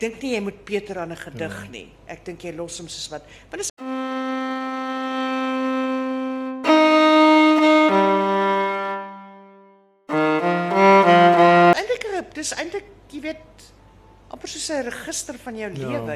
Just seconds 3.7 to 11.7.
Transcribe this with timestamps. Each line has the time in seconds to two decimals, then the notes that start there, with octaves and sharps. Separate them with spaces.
3.84 C4
6.65 D#4
7.60 D#4
7.92 G3
10.10 D#3
10.42 F3
10.73 G3
11.05 F3
11.36 F3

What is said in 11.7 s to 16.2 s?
eintlik 'n dis eintlik jy weet amper soos 'n register van jou lewe,